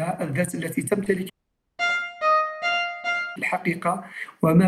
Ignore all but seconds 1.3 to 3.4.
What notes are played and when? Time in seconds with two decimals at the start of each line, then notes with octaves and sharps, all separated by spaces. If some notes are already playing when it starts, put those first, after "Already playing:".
1.80 F5
2.21 D#5
2.63 F5
3.05 F5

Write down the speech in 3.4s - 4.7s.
الحقيقة وما